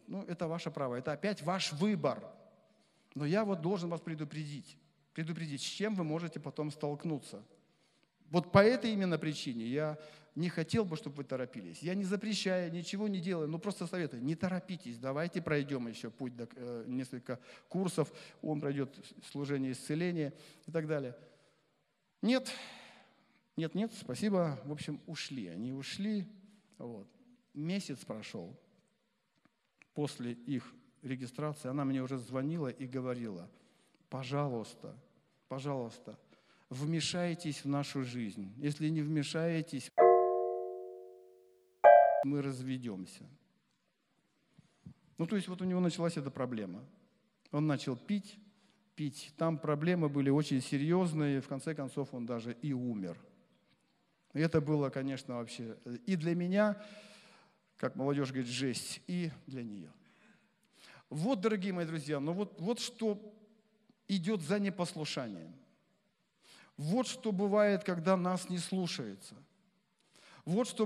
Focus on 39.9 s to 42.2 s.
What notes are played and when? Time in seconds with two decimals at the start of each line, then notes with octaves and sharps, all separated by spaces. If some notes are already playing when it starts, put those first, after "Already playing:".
39.98 F#4 A#4 D#5 F5
41.84 C#5 D5 E5 F5 G#5